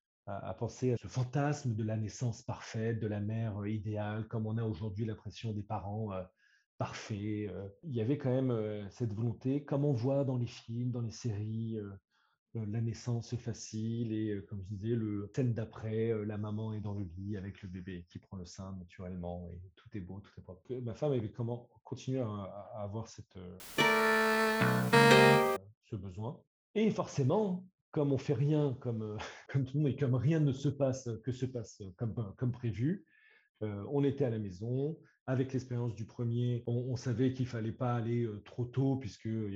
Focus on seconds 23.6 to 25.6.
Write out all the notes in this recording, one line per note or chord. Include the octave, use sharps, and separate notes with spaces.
A3 A#4 D5
B1
C#2 A#3
G4 C5 D#5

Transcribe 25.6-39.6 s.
ce besoin. Et forcément, comme on fait rien comme, comme tout le monde et comme rien ne se passe que se passe comme, comme prévu, euh, on était à la maison. Avec l'expérience du premier, on, savait qu'il fallait pas aller euh, trop tôt puisqu'il y